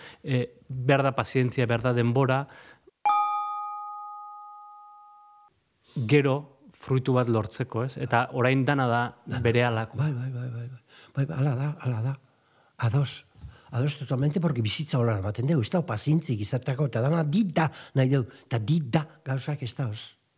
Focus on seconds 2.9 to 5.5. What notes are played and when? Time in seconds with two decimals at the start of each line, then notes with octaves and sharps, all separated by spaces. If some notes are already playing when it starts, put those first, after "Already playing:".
3.05 G#5 D#6